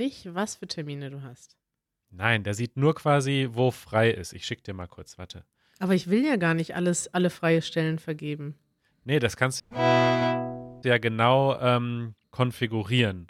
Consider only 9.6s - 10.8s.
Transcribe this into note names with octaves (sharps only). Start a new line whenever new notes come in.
B2 B3 E4